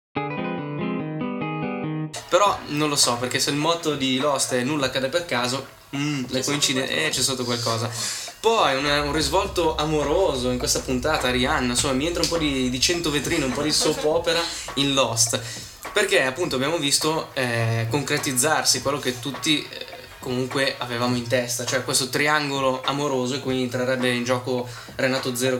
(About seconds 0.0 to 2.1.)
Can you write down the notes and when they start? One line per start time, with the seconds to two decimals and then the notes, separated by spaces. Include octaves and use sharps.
0.16 D3 G#4
0.30 B4
0.37 F3 G#3 C4
0.44 B4
0.58 D3
0.79 F3 G#3 C4
1.00 D#3
1.21 G3 B3
1.41 D#3 G#4
1.62 G3 B3
1.83 D#3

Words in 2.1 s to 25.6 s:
Però non lo so, perché se il motto di Lost è nulla accade per caso, mm, le coincidenze. Eh, c'è sotto qualcosa. Poi un, un risvolto amoroso in questa puntata, Rihanna, insomma, mi entra un po' di, di 100 vetrine, un po' di soap opera in Lost. Perché appunto abbiamo visto eh, concretizzarsi quello che tutti eh, comunque avevamo in testa, cioè questo triangolo amoroso e quindi entrerebbe in gioco Renato Zero